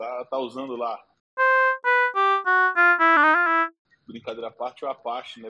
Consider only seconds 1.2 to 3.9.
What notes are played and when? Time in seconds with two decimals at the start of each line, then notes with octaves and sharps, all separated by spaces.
1.38 C5
1.85 B4
2.15 G4
2.46 F#4
2.76 F4
3.00 E4
3.17 D4
3.23 D#4
3.35 F4
3.47 E4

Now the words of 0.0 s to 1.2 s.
Tá, tá usando lá,